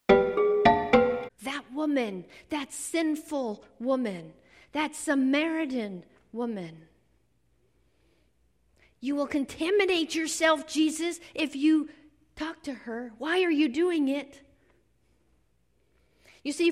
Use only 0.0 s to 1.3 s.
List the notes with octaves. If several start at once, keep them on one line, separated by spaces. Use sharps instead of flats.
G3 G4 B4
G#4
D4 D5 F5
C4 B4 C5